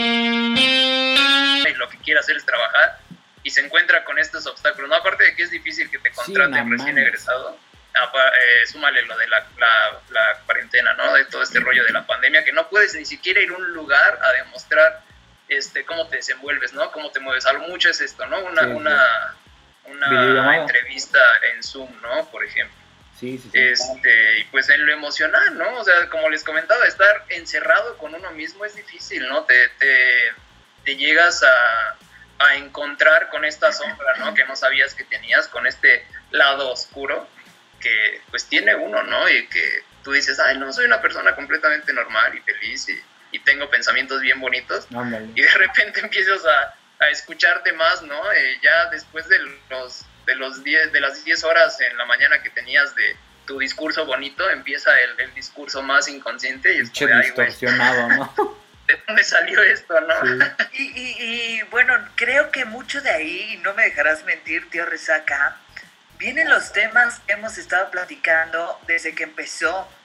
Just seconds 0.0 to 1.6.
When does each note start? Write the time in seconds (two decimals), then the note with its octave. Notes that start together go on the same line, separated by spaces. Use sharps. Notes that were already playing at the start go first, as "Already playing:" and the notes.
Already playing: A#3
0.56 C4
1.16 C#4